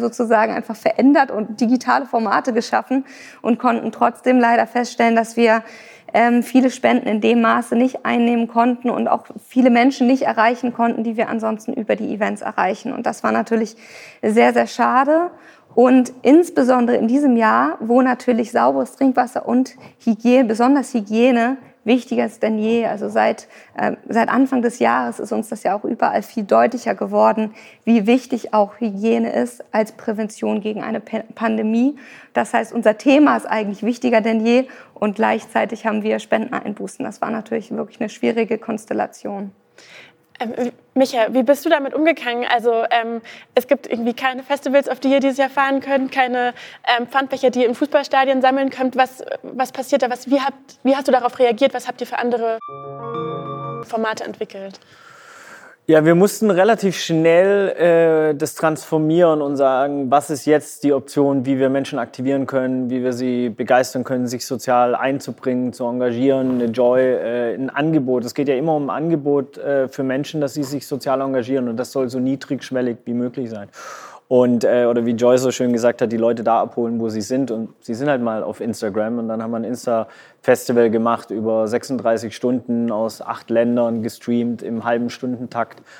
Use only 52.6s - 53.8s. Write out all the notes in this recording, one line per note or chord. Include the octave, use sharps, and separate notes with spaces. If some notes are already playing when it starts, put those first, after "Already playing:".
Already playing: D6
C#3
C#3
A#3 C#6
E3 D6
C#3
C#3 D6
A#3 D6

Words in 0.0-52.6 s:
sozusagen einfach verändert und digitale Formate geschaffen und konnten trotzdem leider feststellen, dass wir ähm, viele Spenden in dem Maße nicht einnehmen konnten und auch viele Menschen nicht erreichen konnten, die wir ansonsten über die Events erreichen. Und das war natürlich sehr, sehr schade. Und insbesondere in diesem Jahr, wo natürlich sauberes Trinkwasser und Hygiene, besonders Hygiene, wichtiger ist denn je. Also seit, äh, seit Anfang des Jahres ist uns das ja auch überall viel deutlicher geworden, wie wichtig auch Hygiene ist als Prävention gegen eine P Pandemie. Das heißt, unser Thema ist eigentlich wichtiger denn je und gleichzeitig haben wir Spendeneinbußen. Das war natürlich wirklich eine schwierige Konstellation. Ähm, Micha, wie bist du damit umgegangen? Also ähm, es gibt irgendwie keine Festivals, auf die ihr dieses Jahr fahren könnt, keine ähm, Pfandbecher, die ihr in Fußballstadien sammeln könnt. Was, was passiert da? Was, wie, habt, wie hast du darauf reagiert? Was habt ihr für andere